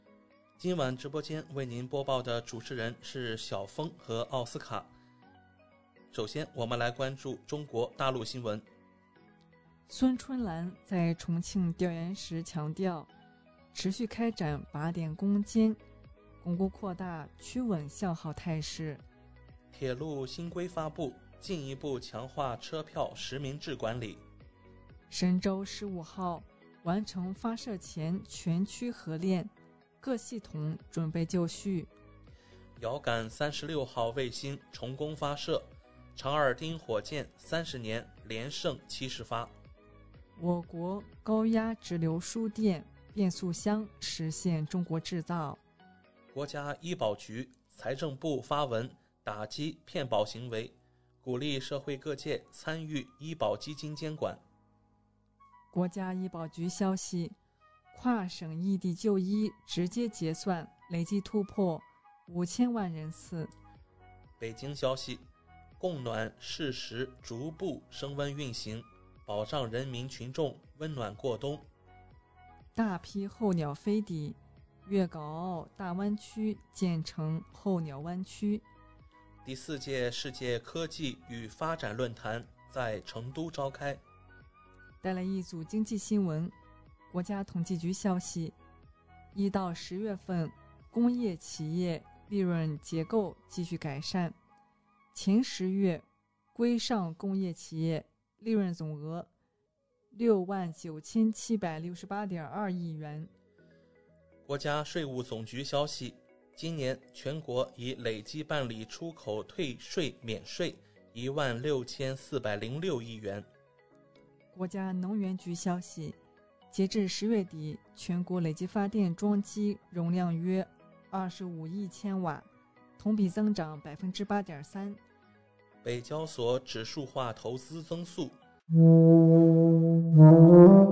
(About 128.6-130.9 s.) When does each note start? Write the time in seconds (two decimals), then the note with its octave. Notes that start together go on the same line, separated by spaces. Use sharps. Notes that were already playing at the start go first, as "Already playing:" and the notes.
128.69 E3
130.13 D#3
130.30 E3
130.48 F3
130.66 G3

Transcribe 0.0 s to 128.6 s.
今晚直播间为您播报的主持人是小峰和奥斯卡。首先，我们来关注中国大陆新闻。孙春兰在重庆调研时强调，持续开展靶点攻坚，巩固扩大趋稳向好态势。铁路新规发布。进一步强化车票实名制管理。神舟十五号完成发射前全区合练，各系统准备就绪。遥感三十六号卫星成功发射，长耳钉火箭三十年连胜七十发。我国高压直流输电变速箱实现中国制造。国家医保局、财政部发文打击骗保行为，鼓励社会各界参与医保基金监管。国家医保局消息，跨省异地就医直接结算累计突破五千万人次。北京消息，供暖适时逐步升温运行，保障人民群众温暖过冬。大批候鸟飞抵粤港澳大湾区，建成候鸟湾区。第四届世界科技与发展论坛在成都召开。带来一组经济新闻。国家统计局消息，一到十月份，工业企业利润结构继续改善。前十月，规上工业企业利润总额六万九千七百六十八点二亿元。国家税务总局消息，今年全国已累计办理出口退税免税一万六千四百零六亿元。国家能源局消息，截至十月底，全国累计发电装机容量约二十五亿千瓦，同比增长百分之八点三。北交所指数化投资增速，